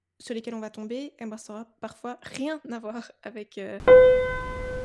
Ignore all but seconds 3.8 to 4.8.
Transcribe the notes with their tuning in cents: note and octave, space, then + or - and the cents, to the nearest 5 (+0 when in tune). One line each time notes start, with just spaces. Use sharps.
B4 +45